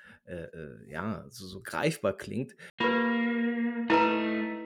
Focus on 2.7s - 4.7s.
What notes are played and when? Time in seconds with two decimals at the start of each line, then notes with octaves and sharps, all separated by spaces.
2.80 A#3 F4 G4 B4
3.90 A3 D#4 E4 B4 A#5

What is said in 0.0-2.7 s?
äh, äh ja, so, so greifbar klingt,